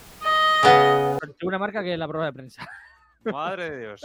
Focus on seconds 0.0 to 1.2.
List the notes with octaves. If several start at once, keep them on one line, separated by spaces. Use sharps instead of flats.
D#5
C#3 B3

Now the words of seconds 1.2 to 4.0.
una marca que la prueba de prensa. Madre de Dios.